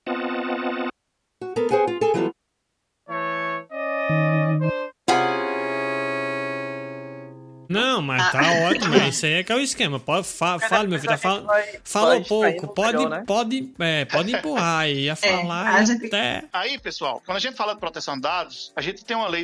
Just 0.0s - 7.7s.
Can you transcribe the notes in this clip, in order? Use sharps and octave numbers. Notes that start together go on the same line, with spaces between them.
B3 C4 F4 D#5 F#5 A5
F#4
B3 A4 A#4
C4 G#4 C5 F#5 G#5
F4
G#4 A4 G#5
E3 F#3 G3 B3 F4 A4
E3 A3 C#5
C#4 D5 D#5
D#3
D4 C5
C3 C#4 E4 F4 G#4 F#5